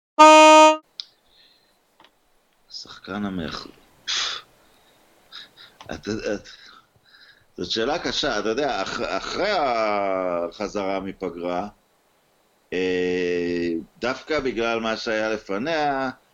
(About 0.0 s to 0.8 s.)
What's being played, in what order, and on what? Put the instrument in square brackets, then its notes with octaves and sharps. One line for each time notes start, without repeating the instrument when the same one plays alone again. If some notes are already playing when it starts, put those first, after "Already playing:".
[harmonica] D#4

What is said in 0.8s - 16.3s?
שחקן המאכזב... זאת שאלה קשה, אתה יודע, אחרי החזרה מפגרה, אה, דווקא בגלל מה שהיה לפניה,